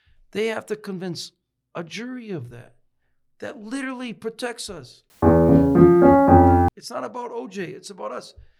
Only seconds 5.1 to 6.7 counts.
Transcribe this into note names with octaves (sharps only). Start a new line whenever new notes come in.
E2
C#3
F3
C#4
F2